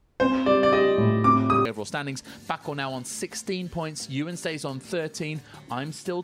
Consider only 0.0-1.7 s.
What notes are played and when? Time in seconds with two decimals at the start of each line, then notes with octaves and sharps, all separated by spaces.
0.20 C4 C5
0.46 G3 D5
0.63 D5
0.72 G4 D#5
0.98 A2
1.24 C4 D6
1.50 G3 D#6